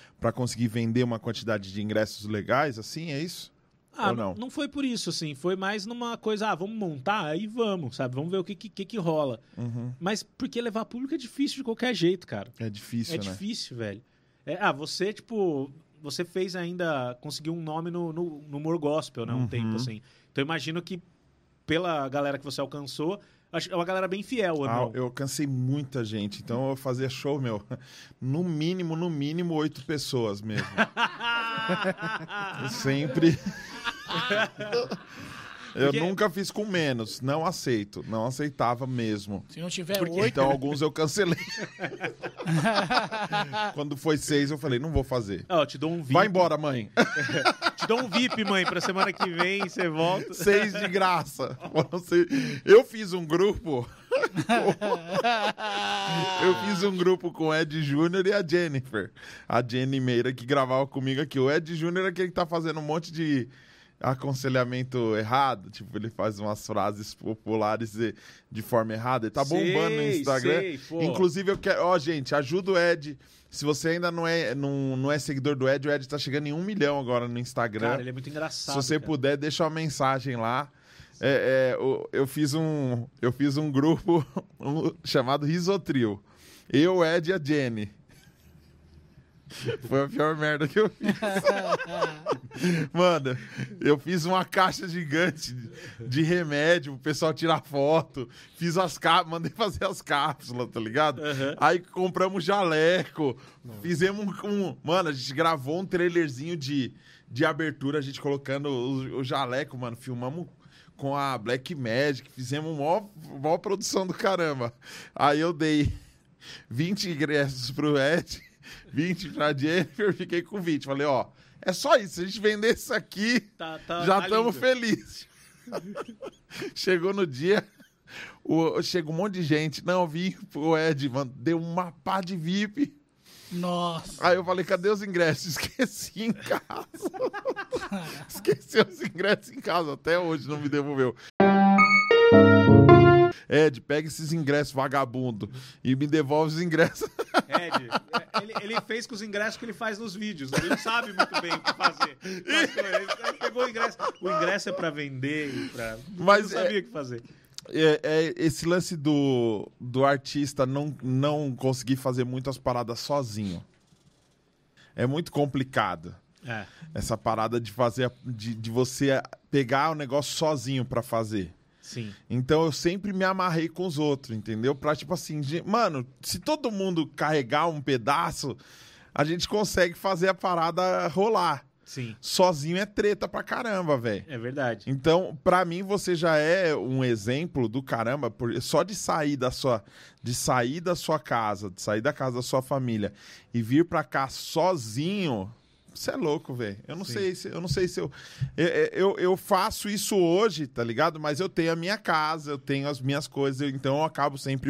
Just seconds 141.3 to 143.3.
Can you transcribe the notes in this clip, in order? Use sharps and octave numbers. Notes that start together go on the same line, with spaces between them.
G3
D#6 C#7
A#4
G#2 C#4 E5
F2 A2 C#3
F4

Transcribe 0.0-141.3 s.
conseguir vender uma quantidade de ingressos legais, assim? É isso? Ah, Ou não? não? foi por isso, assim. Foi mais numa coisa, ah, vamos montar, aí vamos, sabe? Vamos ver o que, que, que rola. Uhum. Mas porque levar público é difícil de qualquer jeito, cara. É difícil, é né? difícil, velho. É, ah, você, tipo, você fez ainda, conseguiu um nome no, no, no humor gospel, né? Um Uhum. tempo, assim. Então eu imagino que pela galera que você alcançou, é uma galera bem fiel, ou Ah, não? eu cansei muita gente, então eu fazia show, meu, no mínimo, no mínimo, oito pessoas mesmo. Sempre. Eu Porque- nunca fiz com menos, não aceito, não aceitava mesmo. Se não tiver Porque, oito, então alguns eu cancelei. Quando foi seis, eu falei, não vou fazer. Ó, te dou um VIP. Vai embora, mãe. Te dou um VIP, mãe, pra semana que vem você volta. Seis de graça. Foram seis. Eu fiz um grupo. Eu fiz um grupo com o Ed Júnior e a Jennifer. A Jenny Meira que gravava comigo aqui. O Ed Júnior é aquele que tá fazendo um monte de aconselhamento errado. Tipo, ele faz umas frases populares de, de forma errada. Ele tá Sei, bombando no Instagram. sei. Inclusive, eu quero. Ó, gente, ajuda o Ed. Se você ainda não é, não, não é seguidor do Ed, o Ed tá chegando em um milhão agora no Instagram. Cara, ele é muito engraçado. Se você cara. puder, deixa uma mensagem lá. É, é, o- eu, fiz um, eu fiz um grupo chamado Risotril. Eu, Ed e a Jenny. Foi a pior merda que eu fiz. Mano, eu fiz uma caixa gigante de- remédio pro pessoal tirar foto. Fiz as cápsulas, mandei fazer as cápsulas, tá ligado? Aham. Aí compramos jaleco. Fizemos um, um- Mano, a gente gravou um trailerzinho de, de abertura, a gente colocando o, o jaleco, mano. Filmamos com a Black Magic. Fizemos uma maior produção do caramba. Aí eu dei 20 ingressos pro Ed, 20 pra Jennifer, fiquei com 20. Falei, ó, é só isso. Se a gente vender isso aqui, Tá- tá- já tá estamos lindo. felizes. Chegou no dia, o, chega um monte de gente. Não, eu vi o Ed, mano, deu uma pá de VIP. Nossa. Aí eu falei, cadê os ingressos? Esqueci em casa. Esqueci os ingressos em casa. Até hoje não me devolveu.